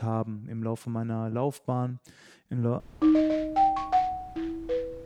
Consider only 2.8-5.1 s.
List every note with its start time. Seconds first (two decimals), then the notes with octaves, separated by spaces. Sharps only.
3.02 D#4
3.15 D#5
3.30 D#5
3.56 G5
3.76 C#6
3.93 F#5
4.36 E4
4.69 B4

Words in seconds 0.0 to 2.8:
haben im Laufe meiner Laufbahn Lau-